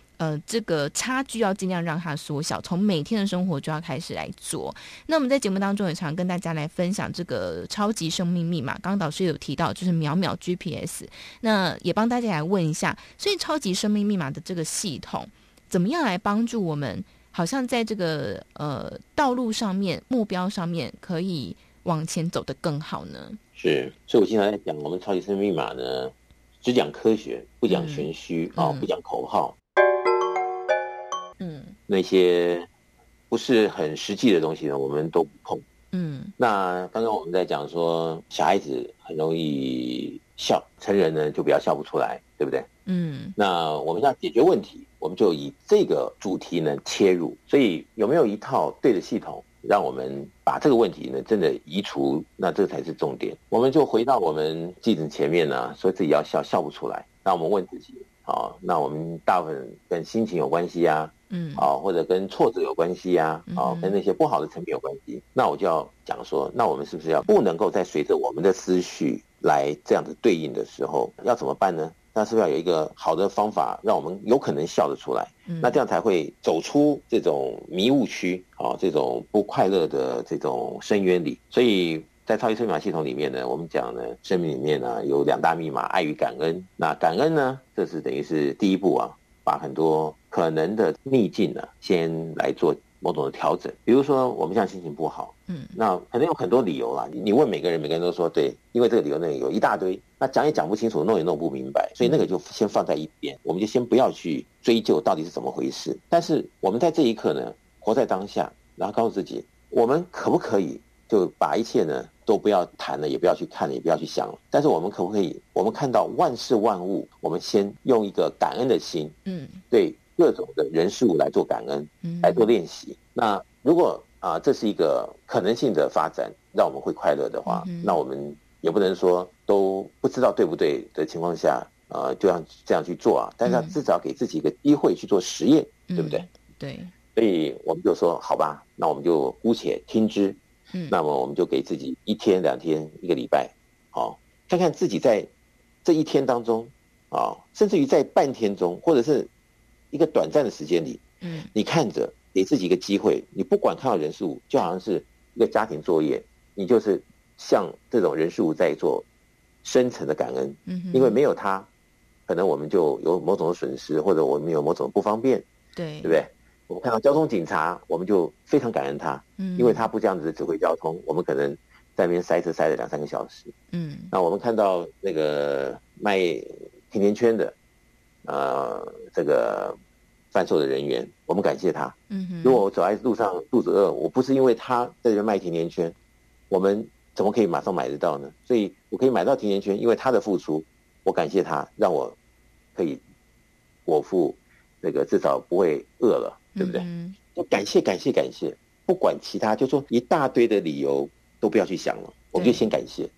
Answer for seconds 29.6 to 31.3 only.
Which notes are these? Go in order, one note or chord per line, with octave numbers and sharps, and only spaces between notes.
F#4 G4 D5 D#5 F#5 G#5
F#4 A#4 A5
C#6
F#5
C5 D#5 G#5
C#6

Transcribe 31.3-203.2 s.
嗯，那些不是很实际的东西呢，我们都不碰。嗯，那刚刚我们在讲说，小孩子很容易笑，成人呢就比较笑不出来，对不对？嗯，那我们要解决问题，我们就以这个主题呢切入。所以有没有一套对的系统，让我们把这个问题呢真的移除？那这才是重点。我们就回到我们镜子前面呢，说自己要笑，笑不出来。那我们问自己。好，那我们大部分跟心情有关系呀，嗯，啊，或者跟挫折有关系呀，啊，跟那些不好的成品有关系。那我就要讲说，那我们是不是要不能够再随着我们的思绪来这样子对应的时候，要怎么办呢？那是不是要有一个好的方法，让我们有可能笑得出来？那这样才会走出这种迷雾区啊，这种不快乐的这种深渊里。所以。在超级生命系统里面呢，我们讲呢，生命里面呢有两大密码，爱与感恩。那感恩呢，这是等于是第一步啊，把很多可能的逆境呢，先来做某种的调整。比如说，我们现在心情不好，嗯，那可能有很多理由啦。你问每个人，每个人都说对，因为这个理由，那个有一大堆，那讲也讲不清楚，弄也弄不明白，所以那个就先放在一边，我们就先不要去追究到底是怎么回事。但是我们在这一刻呢，活在当下，然后告诉自己，我们可不可以就把一切呢？都不要谈了，也不要去看了，也不要去想了。但是我们可不可以？我们看到万事万物，我们先用一个感恩的心，嗯，对各种的人事物来做感恩，嗯，来做练习。那如果啊、呃，这是一个可能性的发展，让我们会快乐的话，嗯，那我们也不能说都不知道对不对的情况下，呃，就要这样去做啊。但是要至少给自己一个机会去做实验，嗯，对不对？对。所以我们就说好吧，那我们就姑且听之。嗯，那么我们就给自己一天、两天、一个礼拜，哦，看看自己在这一天当中，啊，甚至于在半天中，或者是一个短暂的时间里，嗯，你看着给自己一个机会，你不管看到人事物，就好像是一个家庭作业，你就是像这种人事物在做深层的感恩，嗯，因为没有他，可能我们就有某种的损失，或者我们有某种不方便，对，对不对？我们看到交通警察，我们就非常感恩他，嗯，因为他不这样子指挥交通，我们可能在那边塞车塞了两三个小时，嗯。那我们看到那个卖甜甜圈的，呃，这个贩售的人员，我们感谢他，嗯。如果我走在路上肚子饿，我不是因为他在这边卖甜甜圈，我们怎么可以马上买得到呢？所以我可以买到甜甜圈，因为他的付出，我感谢他，让我可以果腹，那个至少不会饿了。对不对？就感谢感谢感谢，不管其他，就说一大堆的理由都不要去想了，我们就先感谢。